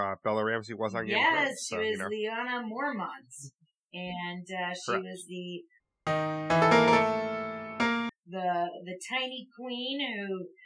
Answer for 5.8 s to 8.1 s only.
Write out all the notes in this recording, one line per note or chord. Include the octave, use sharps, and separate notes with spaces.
D#3 D#4
E3 E4
A4
A#3 A#4
A#4
A3 A4
A#3 A#4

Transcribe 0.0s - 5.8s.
Uh, Bella Ramsey was on Game of Thrones. yes, she so was you know Mormont, and uh, she Correct. was the